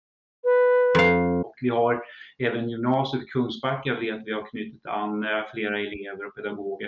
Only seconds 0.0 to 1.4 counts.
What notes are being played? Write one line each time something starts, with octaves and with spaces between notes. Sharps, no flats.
B4
F2 F5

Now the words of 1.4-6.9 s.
Och vi har även gymnasiet i Kungsbacka vet vi har knutit an eh, flera elever och pedagoger.